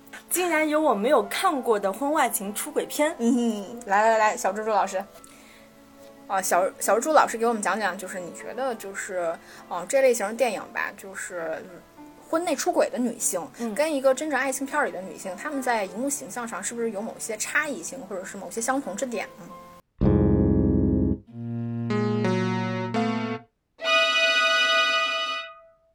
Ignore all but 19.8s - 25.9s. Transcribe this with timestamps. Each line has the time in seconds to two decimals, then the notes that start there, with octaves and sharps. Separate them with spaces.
20.01 C2 F2 G#2
21.32 A#2
21.90 G#3
22.24 F#3
22.94 A3 B3 F5
23.84 E5 D#6 F#6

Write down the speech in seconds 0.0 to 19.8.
竟然有我没有看过的婚外情出轨片。嗯，来来来，小猪猪老师，啊，小小猪猪老师给我们讲讲，就是你觉得就是，嗯、这类型的电影吧，就是嗯婚内出轨的女性，嗯跟一个真正爱情片里的女性，她们在荧幕形象上是不是有某些差异性，或者是某些相同之点呢？